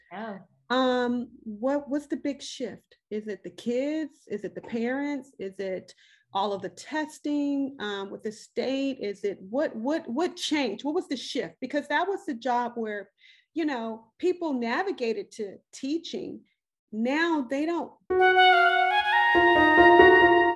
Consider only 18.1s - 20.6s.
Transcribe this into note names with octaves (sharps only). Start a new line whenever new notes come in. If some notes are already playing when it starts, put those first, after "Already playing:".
Already playing: F#4
F#5
F#5
F5
F#5
G#5
G#5
A#5
F4
D#4
F4
F#4
F4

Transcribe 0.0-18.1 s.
Oh. Um what what's the big shift? Is it the kids? Is it the parents? Is it all of the testing um, with the state? Is it what what what changed? What was the shift? Because that was the job where you know, people navigated to teaching. Now they don't